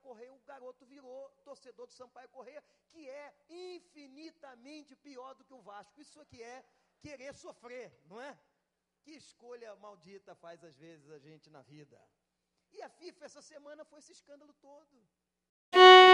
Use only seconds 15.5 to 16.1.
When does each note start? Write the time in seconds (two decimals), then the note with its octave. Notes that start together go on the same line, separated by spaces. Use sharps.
15.75 F#4